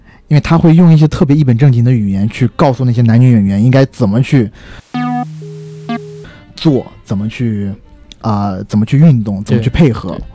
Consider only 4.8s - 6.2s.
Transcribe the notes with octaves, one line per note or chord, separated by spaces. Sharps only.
D#3 B3
G#4
A#3 G#4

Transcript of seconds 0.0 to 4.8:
因为他会用一些特别一本正经的语言去告诉那些男女演员应该怎么去